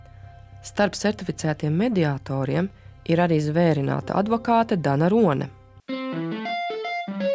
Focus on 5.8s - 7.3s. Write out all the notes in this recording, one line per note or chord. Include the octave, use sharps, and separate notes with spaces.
C4
E3
A3
F5
A4
F5
G3
C#5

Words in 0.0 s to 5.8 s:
Starp certificētiem mediātoriem ir arī zvērināta advokāte Dana Rone.